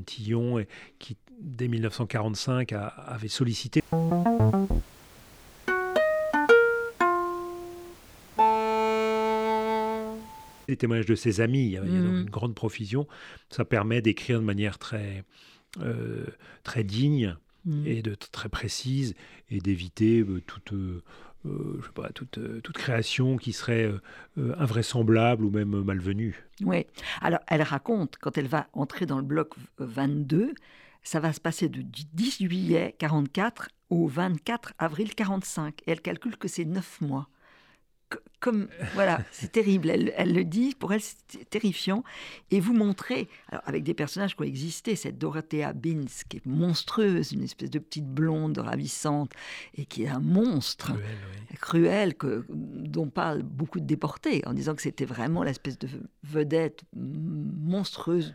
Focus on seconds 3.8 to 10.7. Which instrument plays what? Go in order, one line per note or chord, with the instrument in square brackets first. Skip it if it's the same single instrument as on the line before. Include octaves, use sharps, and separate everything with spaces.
[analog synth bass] E3
F3
A#3
A2
G3
E1
[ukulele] F#4
D#5
D4
A#4
F4
[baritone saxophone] A3 [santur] A5